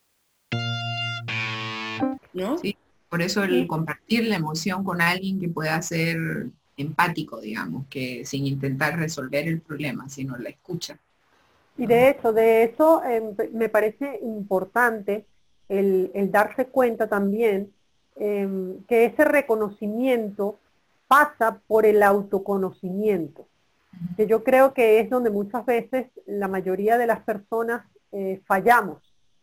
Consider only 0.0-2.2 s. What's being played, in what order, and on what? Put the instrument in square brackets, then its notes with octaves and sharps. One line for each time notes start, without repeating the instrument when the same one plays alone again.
[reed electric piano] A#2 [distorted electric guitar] F5
[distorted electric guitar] A2
[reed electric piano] C4 D4 G5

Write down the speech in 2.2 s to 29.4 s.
¿No? Sí, por eso el compartir la emoción con alguien que pueda ser empático, digamos, que sin intentar resolver el problema, sino la escucha. Y de hecho, de eso em, me parece importante el, darse cuenta también em, que ese reconocimiento pasa por el autoconocimiento, que yo creo que es donde muchas veces la mayoría de las personas eh, fallamos